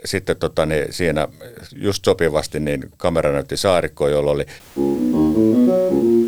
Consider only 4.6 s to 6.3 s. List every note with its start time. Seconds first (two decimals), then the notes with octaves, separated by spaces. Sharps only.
4.76 C#2
4.95 B1
5.12 D#2
5.34 A2
5.52 B2
5.66 F#3
5.90 C#2
6.02 A#2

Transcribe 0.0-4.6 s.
sitten tota, niin, siinä just sopivasti niin kamera näytti Saarikkoon, jolla oli